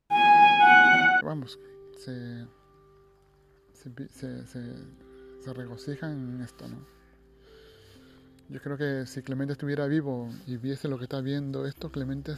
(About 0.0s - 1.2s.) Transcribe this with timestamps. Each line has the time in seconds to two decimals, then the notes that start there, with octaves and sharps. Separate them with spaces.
0.12 G#5
0.62 F#5